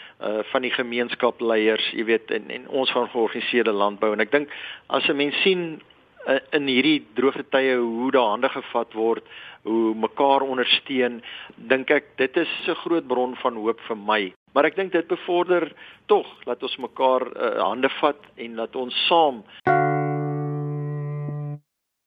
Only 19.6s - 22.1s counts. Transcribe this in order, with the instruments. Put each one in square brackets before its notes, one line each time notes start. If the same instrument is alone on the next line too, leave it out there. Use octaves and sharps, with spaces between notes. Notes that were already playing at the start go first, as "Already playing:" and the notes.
[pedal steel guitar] D3 [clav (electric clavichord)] F#4 F5